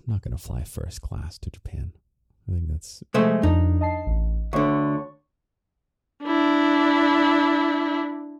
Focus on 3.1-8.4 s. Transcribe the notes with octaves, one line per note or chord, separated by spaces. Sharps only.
C3 F3 G#3 A3 C5
F2 D4 D#4
D#5 A5 C7
A1
D2 D3 C#5 C#6
D4 E4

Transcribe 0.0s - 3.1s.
not going to fly first class to Japan. I think that's